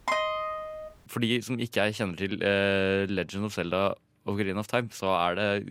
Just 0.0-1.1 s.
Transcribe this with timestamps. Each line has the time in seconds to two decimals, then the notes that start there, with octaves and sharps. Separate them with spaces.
0.08 D#5 C6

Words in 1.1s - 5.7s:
For de som ikke jeg kjenner til Legend of Zelda Ocarina of Time, så er det,